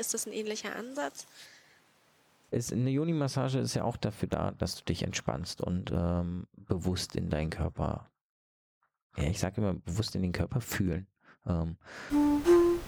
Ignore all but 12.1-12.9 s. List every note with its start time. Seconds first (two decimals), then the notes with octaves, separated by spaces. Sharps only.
12.11 D4
12.46 F4